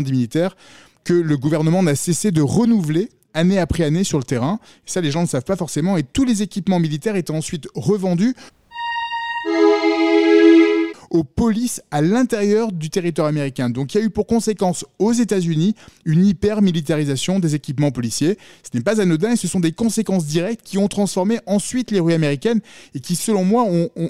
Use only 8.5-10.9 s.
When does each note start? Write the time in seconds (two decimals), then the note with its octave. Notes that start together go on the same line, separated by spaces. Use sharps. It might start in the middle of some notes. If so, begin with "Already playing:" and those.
8.69 A#5
9.43 E4 G#4 C7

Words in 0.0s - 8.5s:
militaires que le gouvernement n'a cessé de renouveler année après année sur le terrain. Ça, les gens ne savent pas forcément. Et tous les équipements militaires étaient ensuite revendus